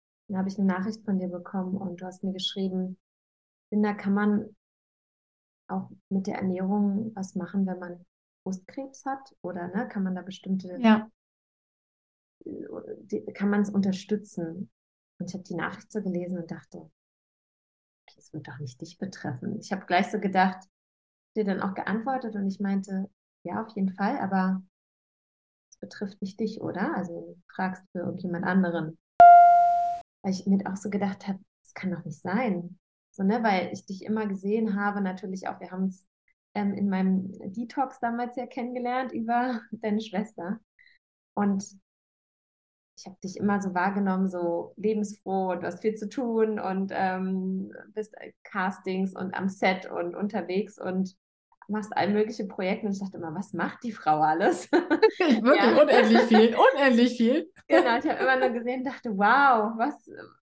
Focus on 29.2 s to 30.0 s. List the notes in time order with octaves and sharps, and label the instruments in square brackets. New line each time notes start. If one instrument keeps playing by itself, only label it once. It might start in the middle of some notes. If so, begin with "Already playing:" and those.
Already playing: [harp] F5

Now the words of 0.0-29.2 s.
Dann habe ich eine Nachricht von dir bekommen und du hast mir geschrieben, Linda, kann man auch mit der Ernährung was machen, wenn man Brustkrebs hat? Oder ne, kann man da bestimmte, ja. kann man es unterstützen? Und ich habe die Nachricht so gelesen und dachte, das wird doch nicht dich betreffen. Ich habe gleich so gedacht, dir dann auch geantwortet und ich meinte, ja, auf jeden Fall, aber es betrifft nicht dich, oder? Also du fragst für irgendjemand anderen.